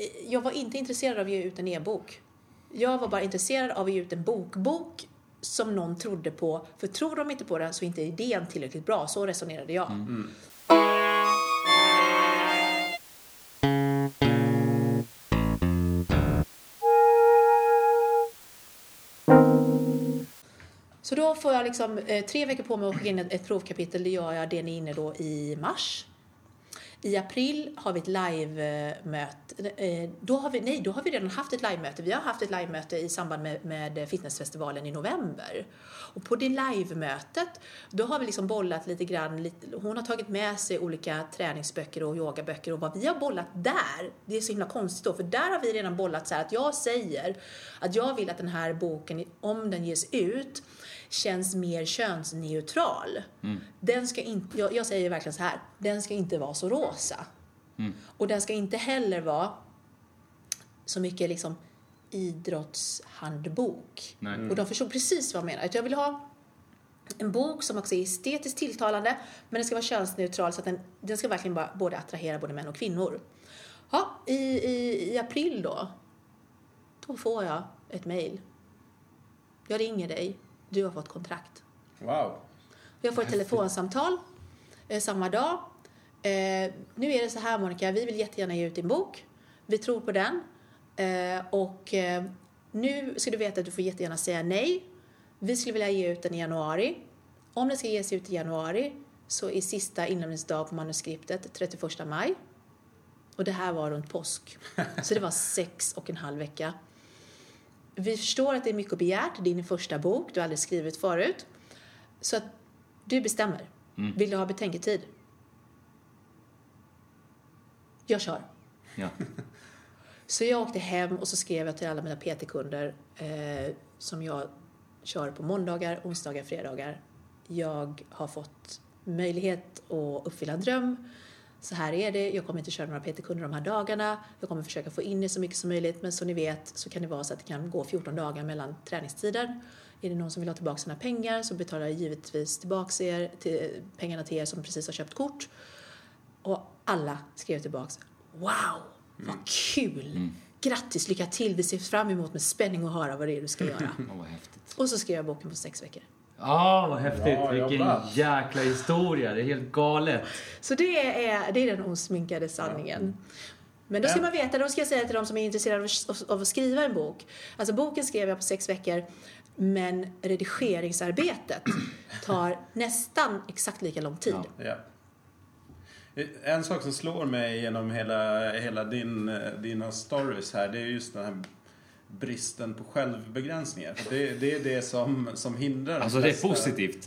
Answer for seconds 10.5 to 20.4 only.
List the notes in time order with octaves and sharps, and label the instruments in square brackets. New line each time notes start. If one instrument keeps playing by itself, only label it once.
[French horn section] G#3 [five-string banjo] E4 B4 E5 [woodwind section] C#6
[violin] D#6
[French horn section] F3 F#3 D#4 [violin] A6 C7
[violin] C5
F5
[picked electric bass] C#3
A#2 C#3
A1
F2
D#1 A1 D2
[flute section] A#4 G#5
[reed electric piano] D#3 B3 C4 A#4